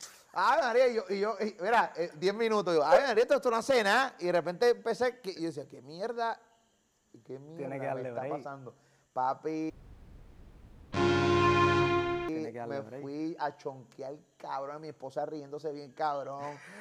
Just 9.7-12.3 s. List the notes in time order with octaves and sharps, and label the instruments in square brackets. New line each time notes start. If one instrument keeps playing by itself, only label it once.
[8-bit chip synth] G2 C#3 [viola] F4